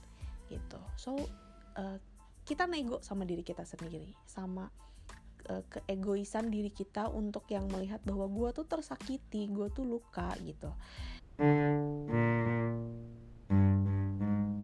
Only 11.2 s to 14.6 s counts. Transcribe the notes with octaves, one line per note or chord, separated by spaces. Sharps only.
D3
A#2
G2
G2
G#2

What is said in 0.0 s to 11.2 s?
Gitu. So uh, kita nego sama diri kita sendiri sama uh, keegoisan diri kita untuk yang melihat bahwa gue tuh tersakiti gue tuh luka gitu.